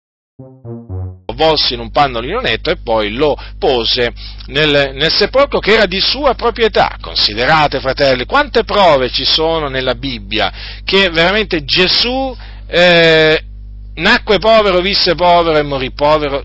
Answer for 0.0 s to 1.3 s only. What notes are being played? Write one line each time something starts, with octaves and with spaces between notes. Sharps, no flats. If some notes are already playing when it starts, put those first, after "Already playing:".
C3
A#2
F#2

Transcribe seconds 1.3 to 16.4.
avvolse in un pannolino netto e poi lo pose nel, nel sepolcro che era di sua proprietà. Considerate, fratelli, quante prove ci sono nella Bibbia che veramente Gesù eh, nacque povero, visse povero e morì povero,